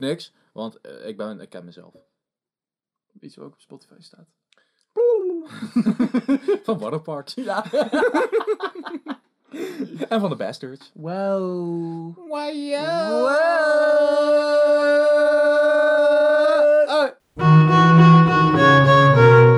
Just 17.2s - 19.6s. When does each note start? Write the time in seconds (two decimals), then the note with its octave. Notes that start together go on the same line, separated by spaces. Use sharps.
17.40 D#3 F#4
17.69 E3 F#4
17.99 F#4
18.28 D#3 F#4
18.56 C#3 C#5
18.86 C#3 C#5
19.15 B2 A#4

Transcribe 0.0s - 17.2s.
niks, want ik, ben, ik ken mezelf. Weet je wat ook op Spotify staat? Van Waterparks. Ja. en van de Bastards. Wow. Wow. Wow. Oh,